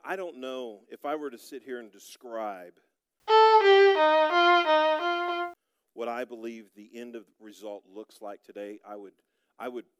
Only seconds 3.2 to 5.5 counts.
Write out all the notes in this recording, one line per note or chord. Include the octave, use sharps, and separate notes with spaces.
A4
G4
D#4
F4
D#4
F4